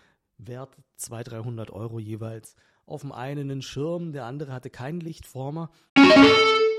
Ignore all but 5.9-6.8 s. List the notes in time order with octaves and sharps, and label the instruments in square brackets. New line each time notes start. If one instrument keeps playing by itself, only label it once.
[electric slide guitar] C#4
F#4
D#5
C#4
A4